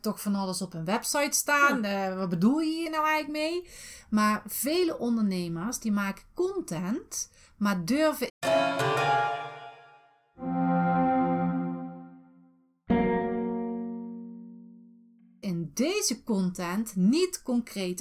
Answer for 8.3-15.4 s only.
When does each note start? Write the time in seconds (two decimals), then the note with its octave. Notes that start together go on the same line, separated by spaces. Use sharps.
8.43 F3 C#4 E4
8.79 D3 G4
8.97 A#4 D5 F5 G#5
10.36 F3 C4
12.90 F#3 A#3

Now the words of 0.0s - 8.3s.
toch van alles op hun website staan. Eh, wat bedoel je hier nou eigenlijk mee? Maar vele ondernemers die maken content, maar durven